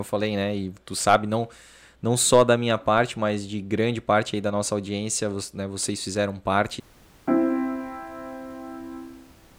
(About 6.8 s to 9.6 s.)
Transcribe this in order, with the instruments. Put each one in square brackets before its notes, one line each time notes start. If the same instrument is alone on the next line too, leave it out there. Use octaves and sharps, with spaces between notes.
[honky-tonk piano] C4 E4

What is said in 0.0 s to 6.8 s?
falei, né? E tu sabe, não, não só da minha parte, mas de grande parte aí da nossa audiência, né, vocês fizeram parte